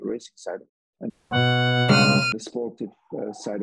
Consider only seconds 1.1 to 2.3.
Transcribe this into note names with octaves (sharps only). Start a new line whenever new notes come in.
B2 F#5
C#2 G2 G#3 F6 D#7